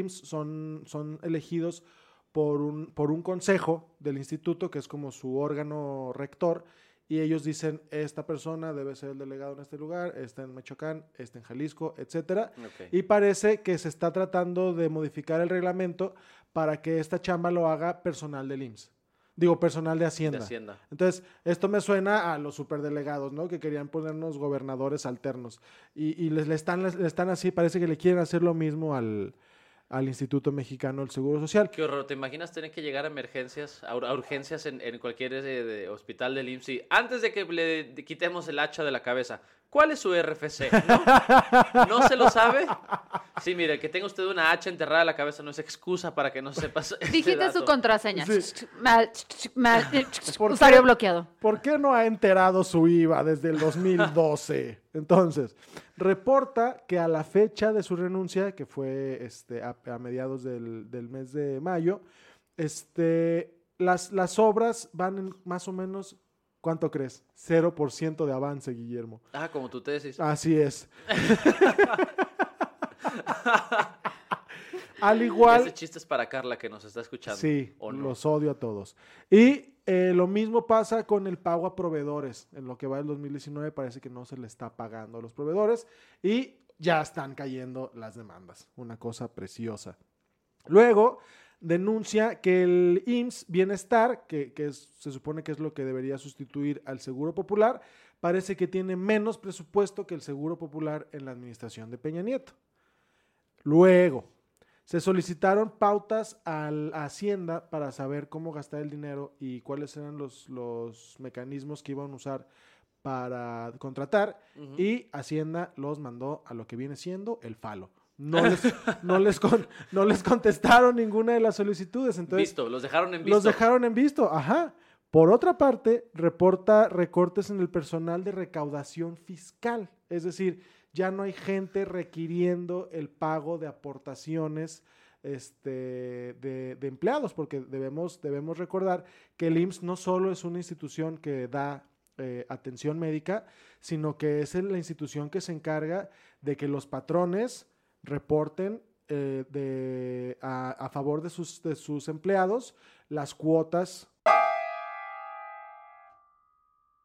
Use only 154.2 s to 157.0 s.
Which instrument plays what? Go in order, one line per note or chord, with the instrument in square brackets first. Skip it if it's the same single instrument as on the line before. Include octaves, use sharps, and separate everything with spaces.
[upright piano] E5 F5 G5 G#5 D6 D#6